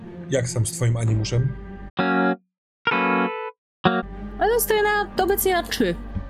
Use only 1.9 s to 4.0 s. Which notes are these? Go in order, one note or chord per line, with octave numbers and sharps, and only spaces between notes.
F#3 A#3 C#4
A#4
F#3 A#3 C#4 A4 B4
F#3 A#3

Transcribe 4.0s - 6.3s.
Ale stoję na obecnie na trzy.